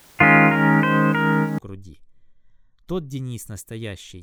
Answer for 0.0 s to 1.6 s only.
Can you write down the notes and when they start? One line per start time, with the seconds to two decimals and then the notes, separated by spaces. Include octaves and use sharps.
0.20 D#3 G#3 C#4 F4
0.51 A#4
0.83 C5
1.15 A#4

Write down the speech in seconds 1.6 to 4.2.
груди. Тот Денис настоящий